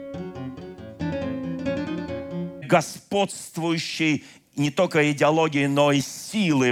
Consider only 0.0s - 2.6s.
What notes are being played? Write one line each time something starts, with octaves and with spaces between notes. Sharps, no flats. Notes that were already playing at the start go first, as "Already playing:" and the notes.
Already playing: C#4
D#3
F#3
C3
D#3
F#3
A2
E3 D4
C#4
A2 C4
E3
D4
A#2 C#4
D4
F3 D#4
D4
A#2 C#4
F3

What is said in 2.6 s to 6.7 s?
господствующей не только идеологией, но и силой